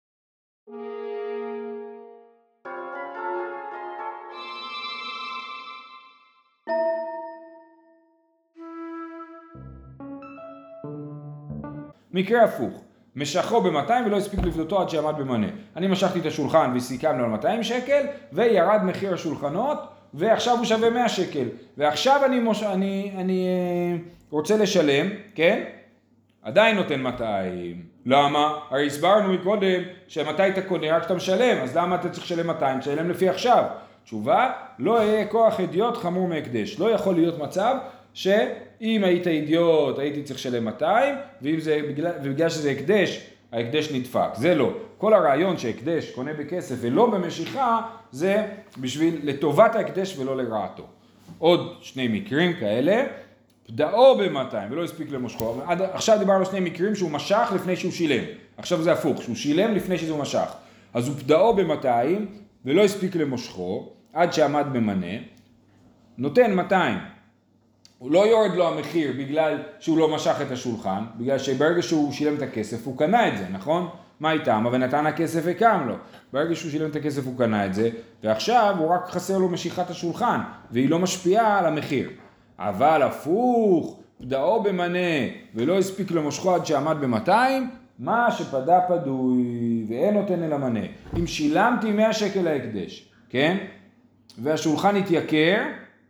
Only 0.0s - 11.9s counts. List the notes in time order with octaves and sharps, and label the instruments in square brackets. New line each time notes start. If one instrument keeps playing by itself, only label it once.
[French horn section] A#3 G#4
[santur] G3 C4 F4 C#5
C#4 F5 B5
F4 A4 C#5 A#5
G#4 F#5 G#5
F4 D#5 C6
A4 C#5 D#5
[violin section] C6 D6 E6
[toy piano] E4 F4 E5 A#5
[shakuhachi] E4
[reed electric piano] C2
C#4
E6
E5
D3
D2
D4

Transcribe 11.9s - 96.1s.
מקרה הפוך. משכו ב-200 ולא הספיק לבדותו עד שעמד במנה. אני משכתי את השולחן וסיכמנו על 200 שקל, וירד מחיר השולחנות, ועכשיו הוא שווה 100 שקל. ועכשיו אני, מוש... אני, אני אה, רוצה לשלם, כן? עדיין נותן 200. למה? הרי הסברנו מקודם שמתי אתה קונה רק כשאתה משלם, אז למה אתה צריך לשלם 200? תשלם לפי עכשיו. תשובה, לא יהיה כוח אדיוט חמור מהקדש. לא יכול להיות מצב שאם היית אידיוט הייתי צריך לשלם 200, ואם זה, בגלל, ובגלל שזה הקדש ההקדש נדפק, זה לא. כל הרעיון שהקדש קונה בכסף ולא במשיכה, זה בשביל לטובת ההקדש ולא לרעתו. עוד שני מקרים כאלה, פדאו ב-200 ולא הספיק למושכו, עד, עכשיו דיברנו על שני מקרים שהוא משך לפני שהוא שילם, עכשיו זה הפוך, שהוא שילם לפני שזה משך, אז הוא פדאו ב-200 ולא הספיק למושכו עד שעמד במנה, נותן 200, הוא לא יורד לו המחיר בגלל שהוא לא משך את השולחן, בגלל שברגע שהוא שילם את הכסף הוא קנה את זה, נכון? מה איתם? ונתן הכסף וקם לו. ברגע שהוא שילם את הכסף הוא קנה את זה, ועכשיו הוא רק חסר לו משיכת השולחן, והיא לא משפיעה על המחיר. אבל הפוך, פדאו במנה ולא הספיק למושכו עד שעמד ב-200, מה שפדה פדוי ואין נותן אל המנה. אם שילמתי 100 שקל להקדש, כן? והשולחן התייקר,